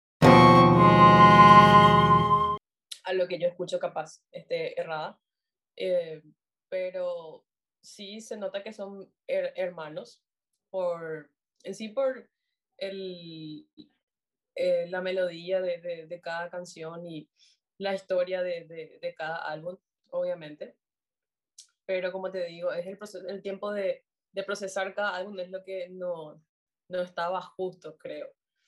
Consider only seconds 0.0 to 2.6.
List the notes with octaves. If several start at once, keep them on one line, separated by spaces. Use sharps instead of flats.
D#2 B2 F3 C4 C#6
G#3 C6